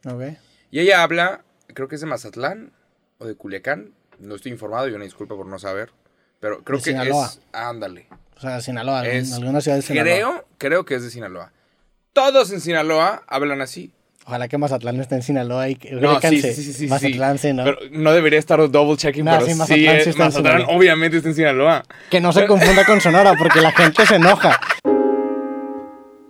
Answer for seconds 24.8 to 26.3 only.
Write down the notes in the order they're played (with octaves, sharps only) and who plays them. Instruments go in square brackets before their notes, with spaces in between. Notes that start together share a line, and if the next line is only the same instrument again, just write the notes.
[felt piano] C4 C#4 D#4 G4 G#4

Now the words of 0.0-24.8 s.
Ok. Y ella habla, creo que es de Mazatlán o de Culiacán. No estoy informado y una disculpa por no saber. Pero creo De que Sinaloa. es. Ándale. O sea, Sinaloa, Es- alguna ciudad de Sinaloa. Creo, creo que es de Sinaloa. Todos en Sinaloa hablan así. Ojalá que Mazatlán esté en Sinaloa y que No, sí, sí, sí, Mazatlán sí, ¿no? Pero no debería estar double checking, No, pero sí, sí, Mazatlán es- sí está en Mazatlán obviamente está en Sinaloa. Que no se confunda con Sonora porque la gente se enoja.